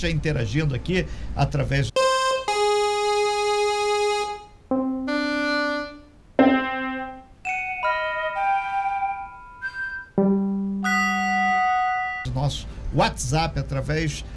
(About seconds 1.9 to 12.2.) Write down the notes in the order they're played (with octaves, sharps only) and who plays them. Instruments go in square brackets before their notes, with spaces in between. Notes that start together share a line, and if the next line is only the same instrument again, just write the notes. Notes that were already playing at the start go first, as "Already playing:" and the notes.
[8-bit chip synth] C5
G#4
[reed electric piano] C4
[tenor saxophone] D4
[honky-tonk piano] C4
[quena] F#5 [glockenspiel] C#7 D#7 E7
[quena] D#5 [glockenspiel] B5 F6
[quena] G5
G6
[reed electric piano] G3
[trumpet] F#5 [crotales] D#6 F#6 B6